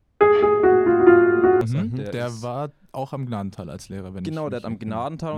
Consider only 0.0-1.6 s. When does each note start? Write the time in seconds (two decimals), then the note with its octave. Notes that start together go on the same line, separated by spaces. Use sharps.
0.21 G#4
0.42 G#4
0.63 F#4
0.86 F4
1.00 F#4
1.07 F4
1.44 F#4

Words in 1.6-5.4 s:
was sagt. Der, ist- war auch am Gnadental als Lehrer, wenn Genau, der hat am Gnadental Mhm.